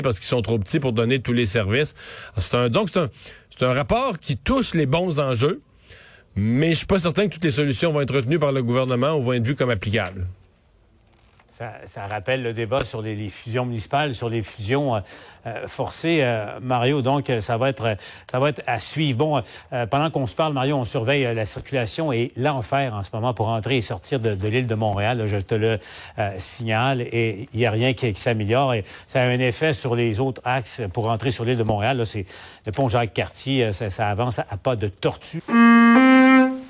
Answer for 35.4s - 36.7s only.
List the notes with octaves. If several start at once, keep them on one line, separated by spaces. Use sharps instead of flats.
A#3
C4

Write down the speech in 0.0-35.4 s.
parce qu'ils sont trop petits pour donner tous les services. C'est un, donc, c'est un, c'est un rapport qui touche les bons enjeux, mais je suis pas certain que toutes les solutions vont être retenues par le gouvernement ou vont être vues comme applicables. Ça, ça rappelle le débat sur les, les fusions municipales, sur les fusions euh, euh, forcées, euh, Mario. Donc, euh, ça va être, ça va être à suivre. Bon, euh, pendant qu'on se parle, Mario, on surveille euh, la circulation et l'enfer en ce moment pour entrer et sortir de, de l'île de Montréal. Je te le signale et il n'y a rien qui, qui s'améliore. Et ça a un effet sur les autres axes pour entrer sur l'île de Montréal. C'est le pont Jacques-Cartier. Ça, ça avance à, pas de tortue.